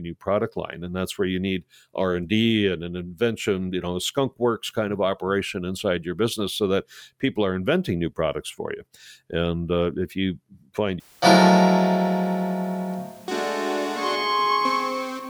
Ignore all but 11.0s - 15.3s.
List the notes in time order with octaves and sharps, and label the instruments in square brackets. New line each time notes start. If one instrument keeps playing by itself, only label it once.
[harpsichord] F3 F#3 G#3 A3 E4 A#4
[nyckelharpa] G#3 A3 [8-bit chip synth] D4 F#4
[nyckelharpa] G#4 C6 [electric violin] C#6
[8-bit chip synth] C4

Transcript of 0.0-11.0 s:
new product line, and that's where you need R and D and an invention, you know, a skunk works kind of operation inside your business, so that people are inventing new products for you. And uh, if you find